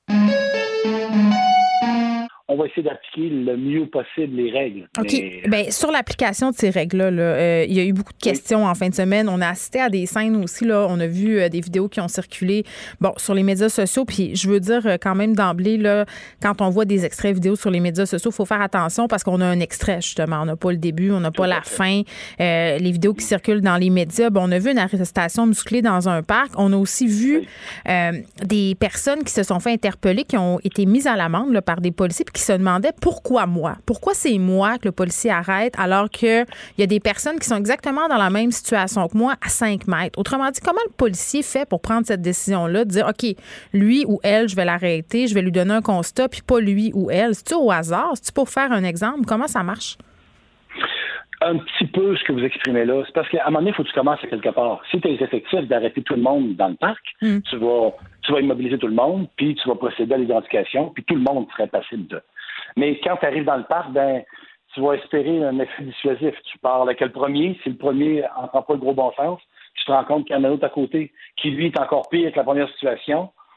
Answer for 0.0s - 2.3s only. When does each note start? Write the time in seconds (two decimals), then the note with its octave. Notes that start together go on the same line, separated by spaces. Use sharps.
0.10 G#3
0.28 C#5
0.54 A4
0.85 A3
1.13 G#3
1.31 F#5
1.82 A#3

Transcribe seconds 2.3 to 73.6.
on va essayer d'appliquer le mieux possible les règles. OK. Ben, sur l'application de ces règles-là, euh, il y a eu beaucoup de questions en fin de semaine. On a assisté à des scènes aussi. Là. On a vu euh, des vidéos qui ont circulé bon, sur les médias sociaux. Puis je veux dire euh, quand même d'emblée, là, quand on voit des extraits vidéo sur les médias sociaux, il faut faire attention parce qu'on a un extrait, justement. On n'a pas le début, on n'a pas la fin. les vidéos qui circulent dans les médias, bon, on a vu une arrestation musclée dans un parc. On a aussi vu des personnes qui se sont fait interpeller, qui ont été mises à l'amende par des policiers qui se demandait pourquoi moi? Pourquoi c'est moi que le policier arrête alors qu'il y a des personnes qui sont exactement dans la même situation que moi à 5 mètres? Autrement dit, comment le policier fait pour prendre cette décision-là, de dire, OK, lui ou elle, je vais l'arrêter, je vais lui donner un constat, puis pas lui ou elle? C'est-tu au hasard? C'est-tu pour faire un exemple? Comment ça marche? un petit peu ce que vous exprimez là. C'est parce qu'à un moment donné, il faut que tu commences à quelque part. Si tu as les effectifs d'arrêter tout le monde dans le parc, hmm. tu vas tu vas immobiliser tout le monde, puis tu vas procéder à l'identification, puis tout le monde serait passible de. Mais quand tu arrives dans le parc, ben tu vas espérer un effet dissuasif. Tu parles avec le premier, si le premier n'en prend pas le gros bon sens, tu te rends compte qu'il y en a un autre à côté qui, lui, est encore pire que la première situation,